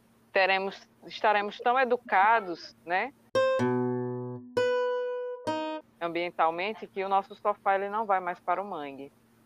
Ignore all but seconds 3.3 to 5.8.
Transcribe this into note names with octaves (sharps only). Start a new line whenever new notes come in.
C5
B2
B4
D#4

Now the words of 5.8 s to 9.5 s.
ambientalmente, que o nosso sofá ele não vai mais para o mangue.